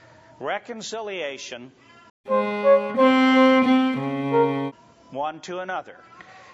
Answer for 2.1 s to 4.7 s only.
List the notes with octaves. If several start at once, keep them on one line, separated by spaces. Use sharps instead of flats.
G#3 C5
C#5
C4 C5
C5
C4
C#3
A#4